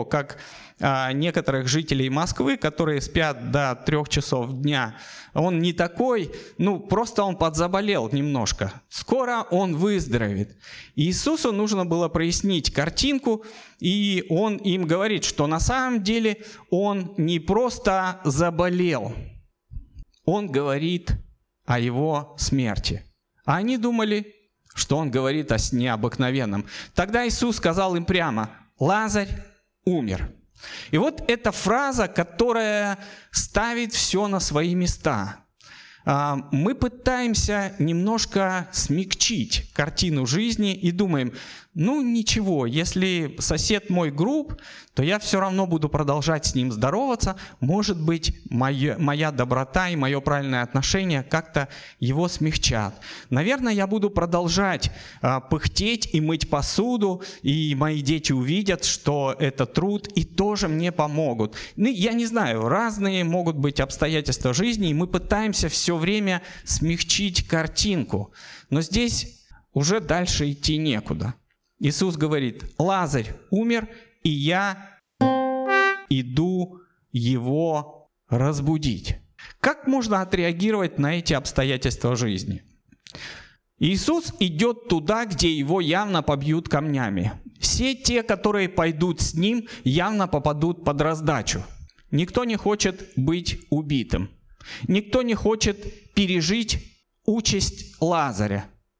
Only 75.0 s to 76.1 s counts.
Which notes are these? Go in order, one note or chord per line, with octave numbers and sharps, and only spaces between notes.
C4
G4